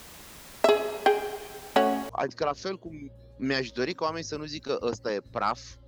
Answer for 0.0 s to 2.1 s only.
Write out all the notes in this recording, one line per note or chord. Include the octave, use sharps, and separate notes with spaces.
G#4 E5
G#4 G5
A3 C#4 F#4